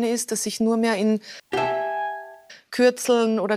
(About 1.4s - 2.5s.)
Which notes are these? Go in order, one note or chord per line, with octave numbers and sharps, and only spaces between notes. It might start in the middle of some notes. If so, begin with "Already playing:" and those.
G4 E5 F#5 G#5 A5